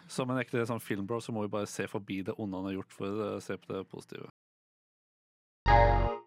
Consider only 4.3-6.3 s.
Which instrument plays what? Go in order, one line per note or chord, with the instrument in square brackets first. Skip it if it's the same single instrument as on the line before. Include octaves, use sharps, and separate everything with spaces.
[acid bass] F#1 [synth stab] A#2 G#4 A#5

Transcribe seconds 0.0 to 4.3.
Som en ekte sånn filmbro så må vi bare se forbi det onde han har gjort, for å se på det positive.